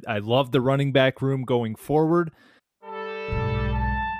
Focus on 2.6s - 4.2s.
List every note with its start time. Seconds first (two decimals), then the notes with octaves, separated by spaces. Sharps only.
2.84 G3 A4
3.28 B1 G#2
3.73 A5